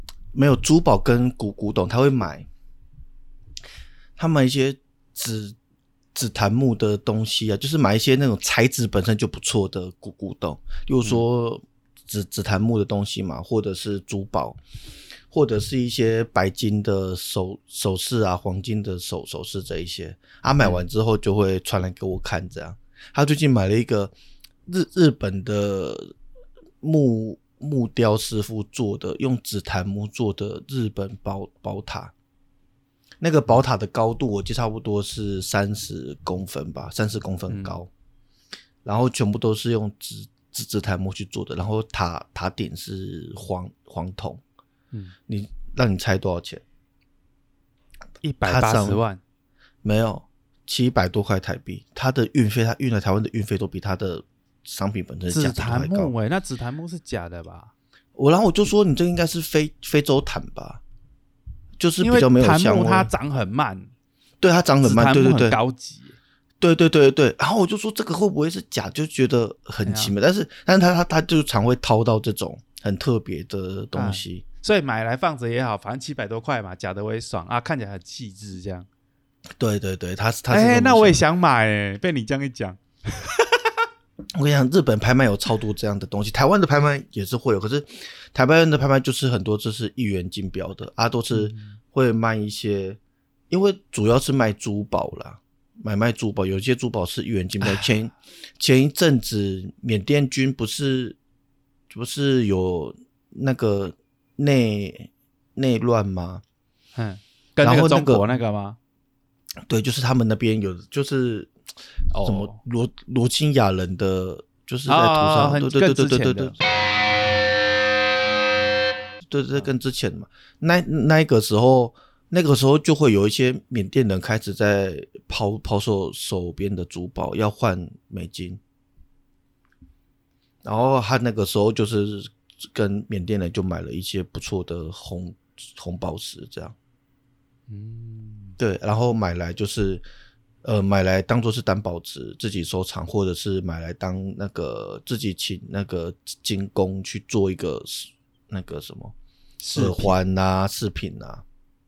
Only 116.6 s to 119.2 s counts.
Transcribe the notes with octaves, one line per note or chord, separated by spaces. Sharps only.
C5 F#5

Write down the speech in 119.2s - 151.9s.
对对对，更之前嘛，那那一个时候，那个时候就会有一些缅甸人开始在抛抛售手边的珠宝，要换美金，然后他那个时候就是跟缅甸人就买了一些不错的红红宝石，这样。嗯，对，然后买来就是呃买来当做是担保值自己收藏，或者是买来当那个自己请那个精工去做一个那个什么耳环啊饰品啊。